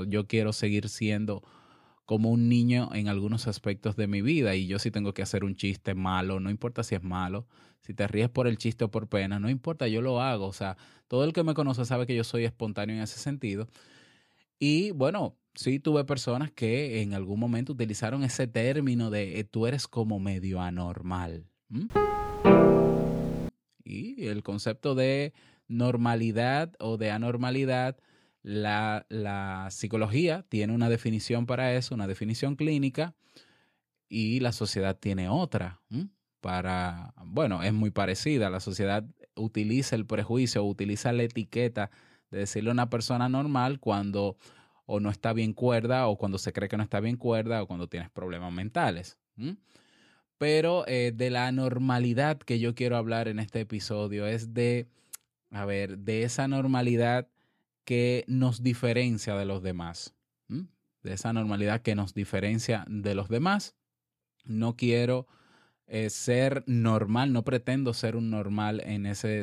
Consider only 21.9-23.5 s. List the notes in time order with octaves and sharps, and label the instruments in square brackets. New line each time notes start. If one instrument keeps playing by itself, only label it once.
[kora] G#4
C3 E3 G3 A#3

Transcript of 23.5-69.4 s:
Y el concepto de normalidad o de anormalidad, la, psicología tiene una definición para eso, una definición clínica, y la sociedad tiene otra. Para, bueno, es muy parecida. La sociedad utiliza el prejuicio, utiliza la etiqueta de decirle a una persona normal cuando o no está bien cuerda, o cuando se cree que no está bien cuerda, o cuando tienes problemas mentales. Pero eh, de la normalidad que yo quiero hablar en este episodio es de, a ver, de esa normalidad que nos diferencia de los demás. De esa normalidad que nos diferencia de los demás. No quiero eh, ser normal, no pretendo ser un normal en ese